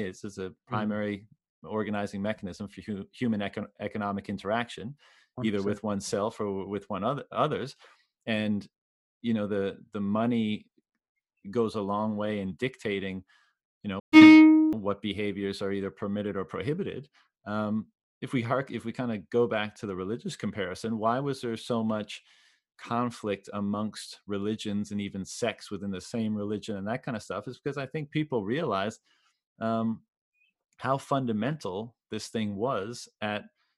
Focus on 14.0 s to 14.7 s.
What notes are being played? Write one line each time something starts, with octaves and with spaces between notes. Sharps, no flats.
D#4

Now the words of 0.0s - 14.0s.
is is a mm-hmm. primary mm. organizing mechanism for hu- human econ- economic interaction 100%. either with oneself or with one other others and you know the the money goes a long way in dictating you know